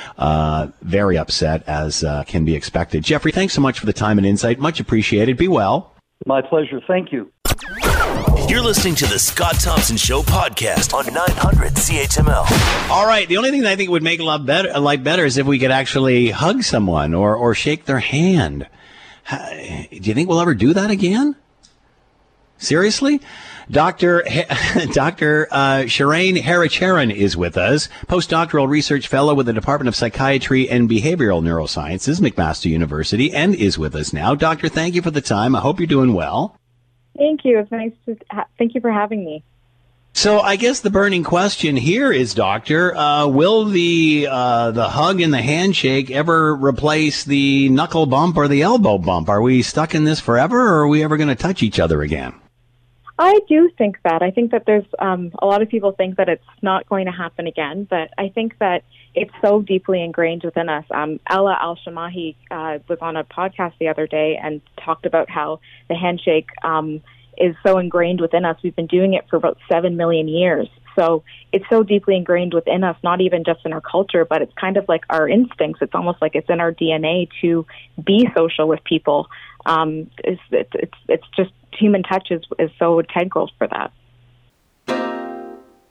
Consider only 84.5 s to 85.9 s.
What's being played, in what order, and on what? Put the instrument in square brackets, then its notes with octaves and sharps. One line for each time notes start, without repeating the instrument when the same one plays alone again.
[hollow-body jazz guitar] A#3 C4 D#4 F4 G4 C5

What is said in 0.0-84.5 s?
uh, very upset as uh, can be expected. Jeffrey, thanks so much for the time and insight. Much appreciated. Be well. My pleasure. Thank you. You're listening to the Scott Thompson Show podcast on 900 CHML. All right. The only thing that I think would make a lot better, a lot better, is if we could actually hug someone or or shake their hand. Do you think we'll ever do that again? Seriously? Dr. He- Dr. Uh, Shireen Haricharan is with us, postdoctoral research fellow with the Department of Psychiatry and Behavioral Neurosciences, McMaster University, and is with us now. Doctor, thank you for the time. I hope you're doing well. Thank you. It's nice to ha- thank you for having me. So I guess the burning question here is, Doctor, uh, will the uh, the hug and the handshake ever replace the knuckle bump or the elbow bump? Are we stuck in this forever, or are we ever going to touch each other again? I do think that. I think that there's um, a lot of people think that it's not going to happen again, but I think that it's so deeply ingrained within us. Um, Ella Al Shamahi uh, was on a podcast the other day and talked about how the handshake um, is so ingrained within us. We've been doing it for about seven million years. So it's so deeply ingrained within us, not even just in our culture, but it's kind of like our instincts. It's almost like it's in our DNA to be social with people. Um, it's, it's, it's, it's just human touch is, is so integral for that.